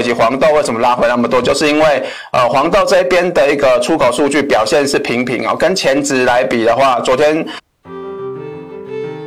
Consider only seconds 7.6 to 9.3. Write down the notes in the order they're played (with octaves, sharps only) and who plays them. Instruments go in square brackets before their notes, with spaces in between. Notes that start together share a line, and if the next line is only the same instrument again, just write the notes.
[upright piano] F2 [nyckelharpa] G4
[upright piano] G3
C3
[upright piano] D#3 [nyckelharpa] A4
[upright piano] F2
G3
[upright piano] C3 [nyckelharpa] A4
[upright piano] D#3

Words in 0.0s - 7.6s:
以及黄豆为什么拉回那么多？就是因为呃黄豆这边的一个出口数据表现是平平哦，跟前值来比的话，昨天